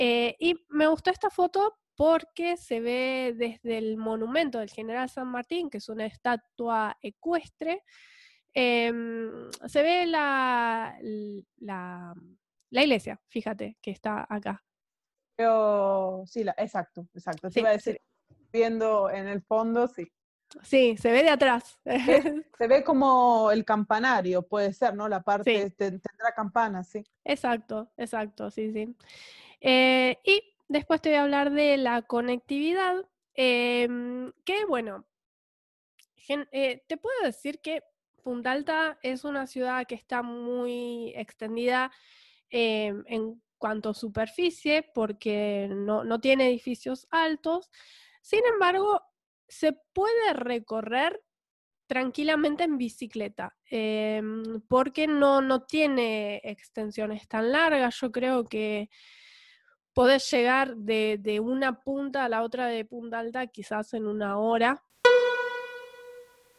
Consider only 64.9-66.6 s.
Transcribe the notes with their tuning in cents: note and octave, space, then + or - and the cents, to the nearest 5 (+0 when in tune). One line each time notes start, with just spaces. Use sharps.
B4 -15